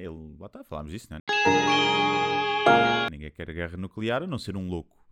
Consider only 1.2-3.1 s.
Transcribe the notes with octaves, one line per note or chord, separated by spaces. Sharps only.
G#4 G#6 E7
F1 G2 A#4
C#6 D7 G7
C#2 A#2 A#4 F5 G#6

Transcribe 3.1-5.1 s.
Ninguém quer guerra nuclear a não ser um louco.